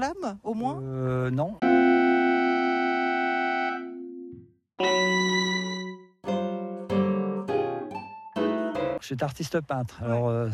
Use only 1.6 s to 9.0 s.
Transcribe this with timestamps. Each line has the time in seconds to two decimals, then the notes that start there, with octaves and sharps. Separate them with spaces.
1.62 A#3 C4 F4 E5 F#5 G5
4.80 F#3 B5 B6
6.24 F#3 G3 F4 C5
6.89 D3 F#3 G3 A#3 A4 C5
7.48 B2 D#3 C#4 F4 G4 G#4
7.91 G5 A5
8.36 A3 D#4 E4 F#4 G#4 B4
8.75 D2 C#3 D#4 E4 B4 C5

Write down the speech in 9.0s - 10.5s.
je suis artiste peintre. Alors,